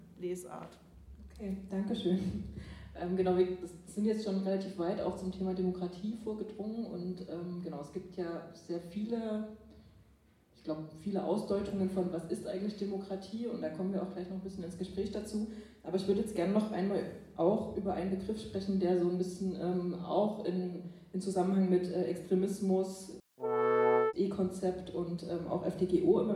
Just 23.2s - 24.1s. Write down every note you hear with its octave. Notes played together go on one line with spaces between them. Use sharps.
B2 A4